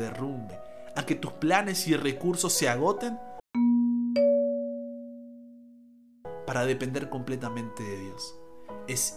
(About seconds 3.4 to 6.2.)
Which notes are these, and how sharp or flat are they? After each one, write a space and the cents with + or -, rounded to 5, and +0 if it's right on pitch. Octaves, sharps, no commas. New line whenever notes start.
A#3 +45
C#5 +45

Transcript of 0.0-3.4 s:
derrumbe, a que tus planes y recursos se agoten